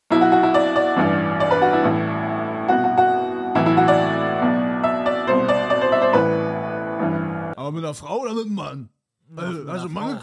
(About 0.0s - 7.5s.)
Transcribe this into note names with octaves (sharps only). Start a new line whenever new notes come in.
B1 B2 E4
F#4
F#4
E4
D5
D5
A1 G2 E3
D5
B4
F#4
E4
A1 A2 E3
C2 B2 F#4
F#4
F#4
B1 A2 E3 E4
E4
F#4
D5
B1 B2
E5
D5
C2 B2 C5
D5
D5
C5
E5
C5
A1 A2 E3 B4
A1 G2 E3